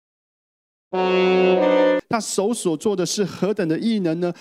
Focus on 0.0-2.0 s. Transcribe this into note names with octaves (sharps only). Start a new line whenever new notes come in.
F2 F#3
F#3 D4 D#4 B4 C5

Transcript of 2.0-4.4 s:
他手所做的是何等的异能呢？